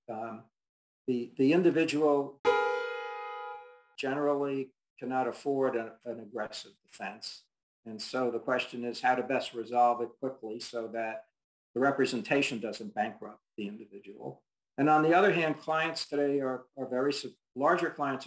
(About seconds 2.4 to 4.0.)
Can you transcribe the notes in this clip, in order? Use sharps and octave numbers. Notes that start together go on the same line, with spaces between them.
G#4 A#4 B4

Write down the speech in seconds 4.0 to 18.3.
generally cannot afford a, an aggressive defense. And so the question is how to best resolve it quickly so that the representation doesn't bankrupt the individual. And on the other hand, clients today are, are very, larger clients